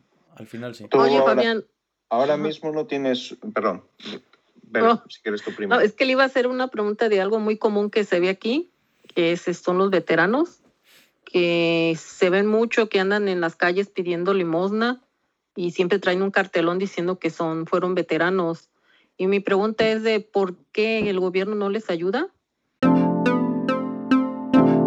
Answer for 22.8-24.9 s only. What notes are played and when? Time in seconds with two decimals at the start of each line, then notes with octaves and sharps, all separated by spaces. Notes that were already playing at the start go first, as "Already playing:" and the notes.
22.83 C3 F3 A3 C4 D4
23.26 B3
23.69 C4
24.11 C4
24.54 C3 E3 A3 C4 D4 F4